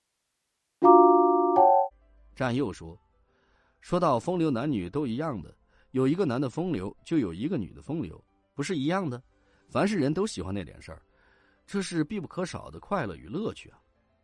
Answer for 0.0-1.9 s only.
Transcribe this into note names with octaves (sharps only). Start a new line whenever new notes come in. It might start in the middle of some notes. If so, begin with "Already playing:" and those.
D4 F4 F#4 F5 A#5 D6
C#5 F#5 G5 A5